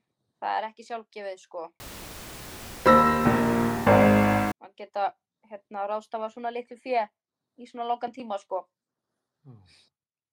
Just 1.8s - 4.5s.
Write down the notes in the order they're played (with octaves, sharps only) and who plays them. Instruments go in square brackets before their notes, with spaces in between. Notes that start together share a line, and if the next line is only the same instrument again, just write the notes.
[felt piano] D#2 C5 [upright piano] B5 E6 A#6
[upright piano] A#1 A#2
[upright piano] G#1 [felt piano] G#2